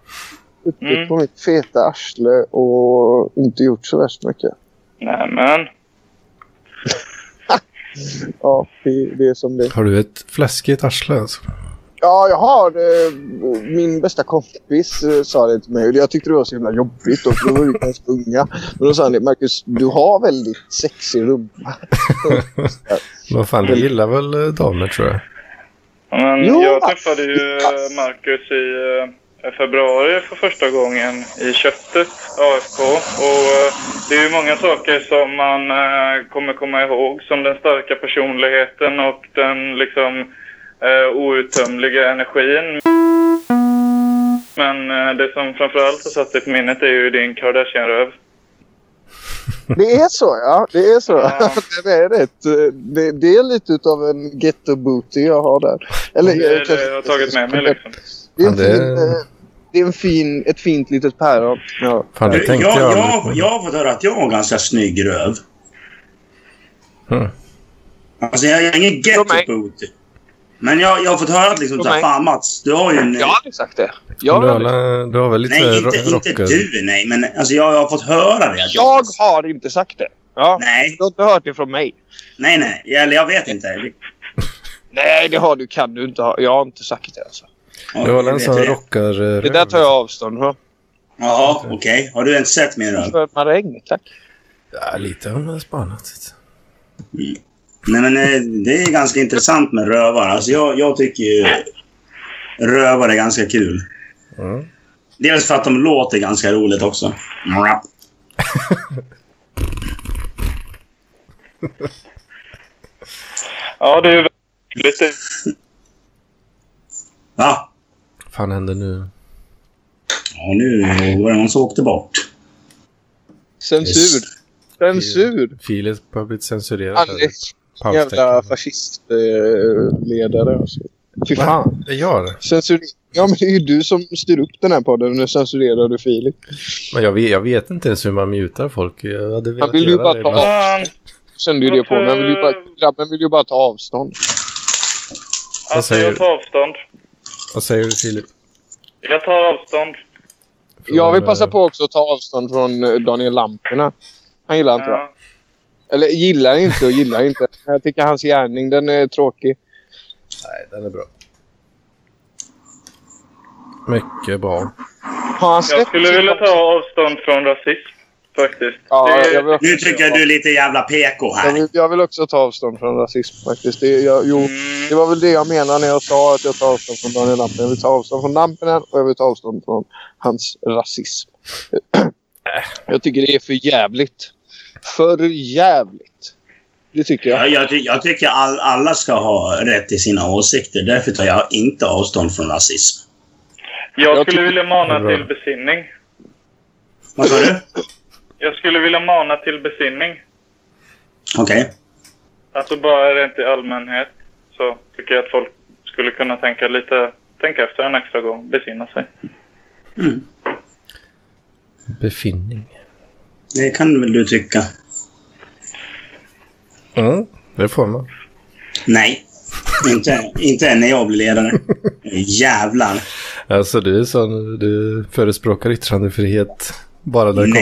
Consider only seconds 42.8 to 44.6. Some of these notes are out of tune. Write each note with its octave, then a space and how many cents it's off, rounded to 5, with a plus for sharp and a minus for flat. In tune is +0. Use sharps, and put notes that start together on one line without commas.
E4 +10
B3 -25